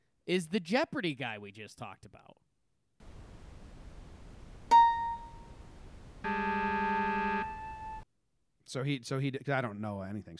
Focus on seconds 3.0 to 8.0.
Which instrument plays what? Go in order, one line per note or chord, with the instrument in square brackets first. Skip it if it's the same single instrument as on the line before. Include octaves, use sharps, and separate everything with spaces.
[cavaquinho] A#5
[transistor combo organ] G3 G#3 [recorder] A5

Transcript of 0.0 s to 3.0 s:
is the Jeopardy guy we just talked about.